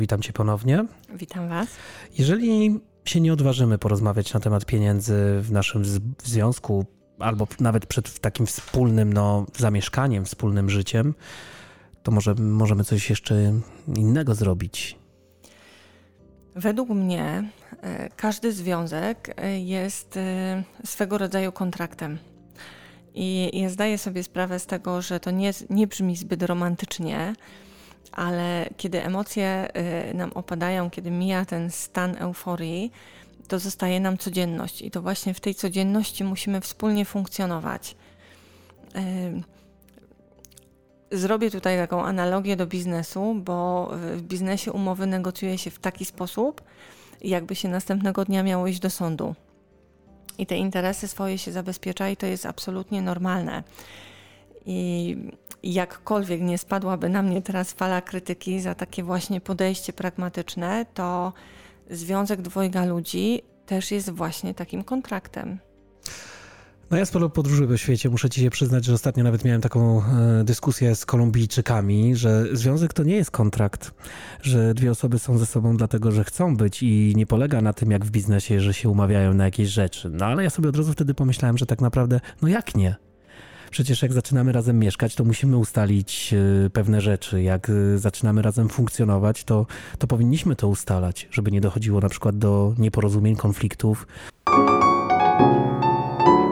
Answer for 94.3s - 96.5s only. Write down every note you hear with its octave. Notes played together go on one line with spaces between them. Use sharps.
D6
G#2 G#3 C#4 C#6
D6
C#6
F#5
G#5
F#5
C#2 B2 G#3 C#4 G#5
A5
A5
D2 D3 F#3 A3 B5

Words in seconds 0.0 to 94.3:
Witam Cię ponownie. Witam Was. Jeżeli się nie odważymy porozmawiać na temat pieniędzy w naszym związku, albo nawet przed takim wspólnym no, zamieszkaniem, wspólnym życiem, to może możemy coś jeszcze innego zrobić. Według mnie e, każdy związek e, jest e, swego rodzaju kontraktem. I ja zdaję sobie sprawę z tego, że to nie, nie brzmi zbyt romantycznie, ale kiedy emocje nam opadają, kiedy mija ten stan euforii, to zostaje nam codzienność i to właśnie w tej codzienności musimy wspólnie funkcjonować. Zrobię tutaj taką analogię do biznesu, bo w biznesie umowy negocjuje się w taki sposób, jakby się następnego dnia miało iść do sądu. I te interesy swoje się zabezpiecza i to jest absolutnie normalne. I jakkolwiek nie spadłaby na mnie teraz fala krytyki za takie właśnie podejście pragmatyczne, to związek dwojga ludzi też jest właśnie takim kontraktem. No ja sporo podróżuję po świecie. Muszę ci się przyznać, że ostatnio nawet miałem taką e, dyskusję z Kolumbijczykami, że związek to nie jest kontrakt, że dwie osoby są ze sobą dlatego, że chcą być i nie polega na tym jak w biznesie, że się umawiają na jakieś rzeczy. No ale ja sobie od razu wtedy pomyślałem, że tak naprawdę, no jak nie? Przecież jak zaczynamy razem mieszkać, to musimy ustalić e, pewne rzeczy. Jak e, zaczynamy razem funkcjonować, to, to powinniśmy to ustalać, żeby nie dochodziło na przykład do nieporozumień, konfliktów